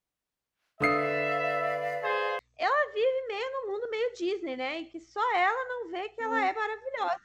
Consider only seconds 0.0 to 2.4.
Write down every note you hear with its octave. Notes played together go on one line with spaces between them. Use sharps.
D3 B4 D5 E5 F5 D#6 C7
G#4 C5